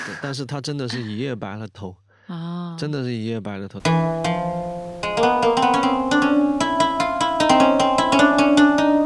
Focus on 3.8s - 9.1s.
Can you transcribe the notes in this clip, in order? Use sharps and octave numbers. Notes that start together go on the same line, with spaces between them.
E3
F3
G#3
A#3
B3
A#3
C4
B3
C#4
C4
D4
C#4
E4
E4
F4
E4
D#4
C4
C#4
C4
E4
C#4
D4
C#4
D4
D#4